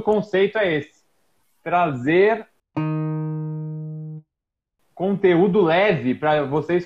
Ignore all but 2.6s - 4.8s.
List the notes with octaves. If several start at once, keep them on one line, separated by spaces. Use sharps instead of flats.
D#3 D#4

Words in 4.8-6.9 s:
conteúdo leve para vocês